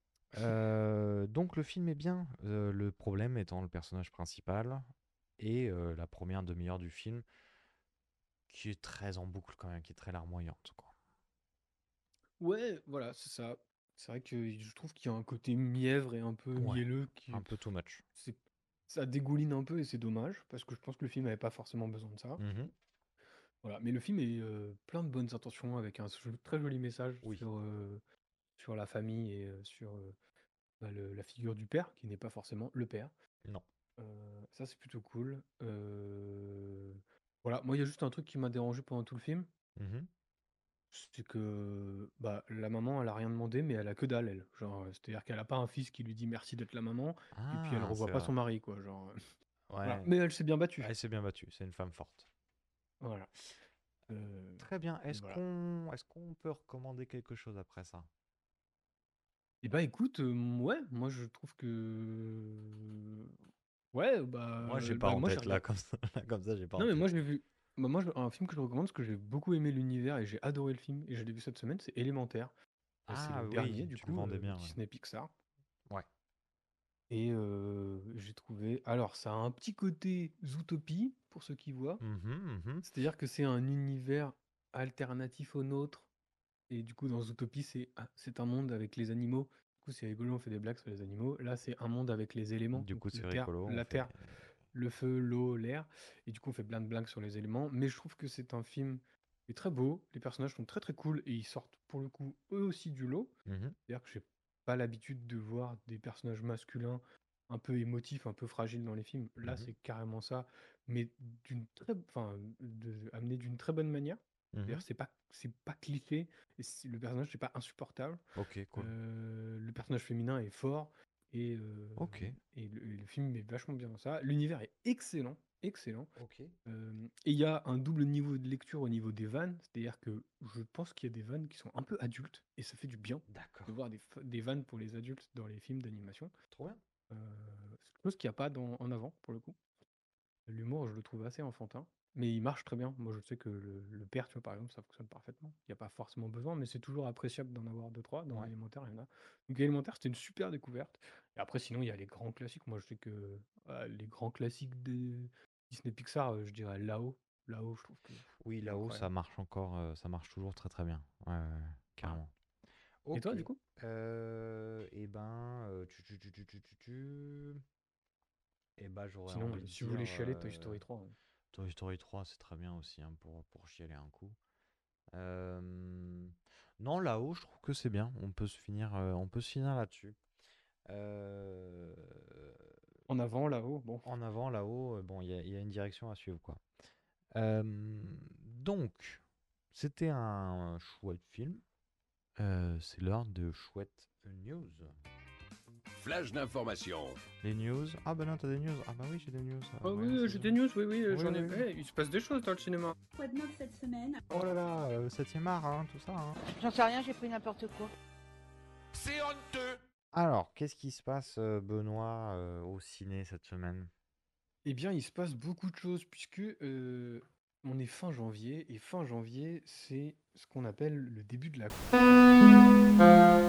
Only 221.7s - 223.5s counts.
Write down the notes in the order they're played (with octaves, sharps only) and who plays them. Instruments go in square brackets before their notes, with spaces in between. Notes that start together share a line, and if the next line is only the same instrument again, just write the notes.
[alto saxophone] B3
[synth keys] G#3
[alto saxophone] F3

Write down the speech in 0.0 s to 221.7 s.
Heu, donc le film est bien, heu, le problème étant le personnage principal et la première demi-heure du film qui est très en boucle quand même, qui est très larmoyante, quoi. Ouais, voilà, c'est ça. C'est vrai que je trouve qu'il y a un côté mièvre et un peu Ouais, mielleux qui un peu too much. c'est ça dégouline un peu et c'est dommage parce que je pense que le film avait pas forcément besoin de ça. Mmh Voilà, mais le film est, heu, plein de bonnes intentions avec un très joli message Oui. sur, la famille et heu, sur, bah, le la figure du père qui n'est pas forcément le père. Non. Ça c'est plutôt cool. Voilà, moi il y a juste un truc qui m'a dérangé pendant tout le film. Mmh C'est que, bah, la maman, elle a rien demandé, mais elle a que dalle, elle. Genre, heu, c'est-à-dire qu'elle a pas un fils qui lui dit: «Merci d'être la maman» et puis elle Ah, revoit c'est pas vrai. son mari, quoi, genre, heu, voilà. Ouais. Mais elle s'est bien battue. Elle s'est bien battue, c'est une femme forte. Voilà. Heu, Très bien. Est-ce voilà. qu'on est-ce qu'on peut recommander quelque chose après ça? Et bah, écoute, hem, ouais, moi je trouve que ouais, bah, Moi, j'ai heu, pas bah, en moi j'ai tête là comme ça là comme ça, j'ai pas en non, mais tête. moi j'ai vu bah, moi je un film que je recommande parce que j'ai beaucoup aimé l'univers et j'ai adoré le film et je l'ai vu cette semaine, c'est Élémentaire. Heu, c'est Ah le oui, dernier du tu le coup, vendais heu, bien, ouais. Disney Pixar. Ouais. Et heu, j'ai trouvé alors ça a un petit côté Zootopie, pour ceux qui voient. Mmh mh, mmh C'est-à-dire que c'est un univers alternatif au nôtre et du coup dans Zootopie c'est ah, c'est un monde avec les animaux. Du coup c'est rigolo, on fait des blagues sur les animaux. Là c'est un monde avec les éléments, Du donc coup, le c'est terre rigolo, on la fait terre, le feu, l'eau, l'air et du coup on fait plein de blagues sur les éléments. Mais je trouve que c'est un film qui est très beau, les personnages sont très, très cool et ils sortent pour le coup eux aussi du lot. mmh mh. C'est-à-dire que j'ai pas l'habitude de voir des personnages masculins un peu émotifs, un peu fragiles dans les films. Là, Mmh c'est carrément ça, mais d'une très enfin, de amené d'une très bonne manière. Mmh C'est-à-dire c'est pas c'est pas cliché et le personnage n'est pas insupportable. OK, cool. Heu, le personnage féminin est fort et heu OK. et le et le film est vachement bien dans ça. L'univers est excellent, excellent. OK. Hem et il y a un double niveau de lecture au niveau des vannes, c'est-à-dire que je pense qu'il y a des vannes qui sont un peu adultes et ça fait du bien D'accord. de voir des vannes pour les adultes dans les films d'animation. Trop bien. C'est quelque chose qu'il y a pas dans en avant, pour le coup. L'humour, je le trouve assez enfantin, mais il marche très bien. Moi, je sais que le le père, tu vois, par exemple, ça fonctionne parfaitement. Il y a pas forcément besoin, mais c'est toujours appréciable d'en avoir 2-3. Dans Ouais. Élémentaire, il y en a. Donc Élémentaire, c'était une super découverte et après sinon, il y a les grands classiques. Moi, je sais que, heu, les grands classiques de Disney Pixar, heu, je dirais Là-haut. Là-haut, je trouve que Oui, là-haut, ça incroyable. marche encore, heu, ça marche toujours très, très bien. Ouais, ouais, ouais, Voilà. carrément. Et toi, du coup? Heu et ben, heu, tu tu tu tu tu tu tu et bah, j'aurais Sinon, envie heu, de si vous voulez chialer, Toy Story 3, hein. Toy Story 3, c'est très bien aussi, hein, pour pour chialer un coup. Non, là-haut, je trouve que c'est bien. On peut se finir, heu, on peut se finir là-dessus. Heu, En avant, là-haut, bon. en avant, là-haut, heu, bon, il y a il y a une direction à suivre, quoi. Donc, c'était un chouette film. C'est l'heure de chouettes news. Flash d'information. Les news? Ah bah non, t'as des news? Ah bah oui, j'ai des news. Ah ouais, oui, j'ai des news, oui, oui, Oui, j'en ai oui, oui. il se passe des choses dans le cinéma. Quoi de neuf cette semaine Oh là là, euh, 7e art, hein, tout ça. hein. J'en sais rien, j'ai pris n'importe quoi. C'est honteux. Alors, qu'est-ce qui se passe, euh, Benoît, euh, au ciné cette semaine? Eh bien, il se passe beaucoup de choses puisque, heu, on est fin janvier et fin janvier, c'est ce qu'on appelle le début de la